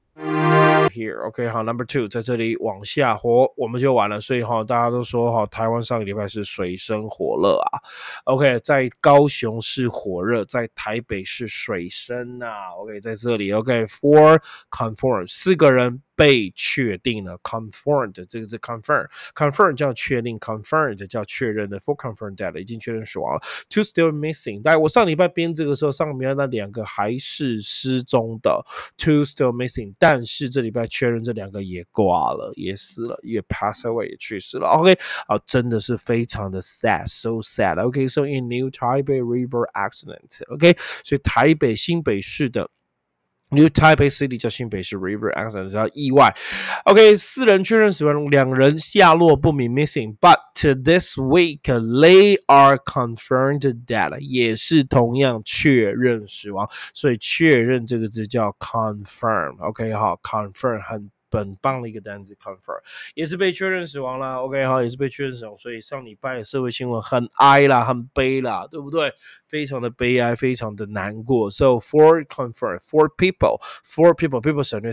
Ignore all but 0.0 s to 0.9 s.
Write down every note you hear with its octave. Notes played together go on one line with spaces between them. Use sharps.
D#3 F4 G4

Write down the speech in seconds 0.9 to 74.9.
Here，OK，好，Number two，在这里往下活，我们就完了。所以哈，大家都说哈，台湾上个礼拜是水深火热啊。OK，在高雄是火热，在台北是水深呐。OK，在这里，OK，Four conform，四个人。被确定了，confirmed 这个是 confirm，confirm 叫确定，confirmed 叫确认的，for confirmed dead 已经确认死亡了，two still missing。但我上礼拜编这个时候，上礼拜那两个还是失踪的，two still missing。但是这礼拜确认这两个也挂了，也死了，也 pass away 也去世了。OK，啊，真的是非常的 sad，so sad。OK，so in New Taipei River accident，OK，所以台北新北市的。New Taipei City 叫新北市 River accent 叫意外。OK，四人确认死亡，两人下落不明 missing。But this week they are confirmed dead，也是同样确认死亡。所以确认这个字叫 confirm。OK，好，confirm 很。本棒的一个单子，confirm 也是被确认死亡了。OK 好，也是被确认死亡。所以上礼拜的社会新闻很哀啦，很悲啦，对不对？非常的悲哀，非常的难过。So four confirm four people, four people, people 省略。